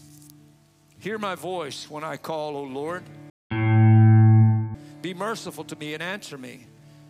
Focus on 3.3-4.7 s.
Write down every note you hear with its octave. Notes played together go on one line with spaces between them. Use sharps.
A2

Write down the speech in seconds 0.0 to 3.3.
Hear my voice when I call, O Lord.